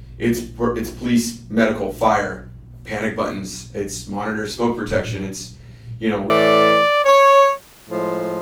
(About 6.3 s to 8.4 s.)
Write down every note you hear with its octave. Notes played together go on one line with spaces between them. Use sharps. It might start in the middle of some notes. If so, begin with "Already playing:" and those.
Already playing: A2 E3 A3 D5
C#5
A2 F3 G#3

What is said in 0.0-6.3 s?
It's it's police, medical, fire, panic buttons. It's monitor smoke protection. It's you know